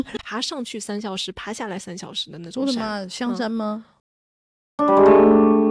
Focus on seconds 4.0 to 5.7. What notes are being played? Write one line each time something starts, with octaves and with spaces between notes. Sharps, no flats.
D4
G3
G#3
A3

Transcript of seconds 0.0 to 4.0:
爬上去三小时，爬下来三小时的那种山，香山吗？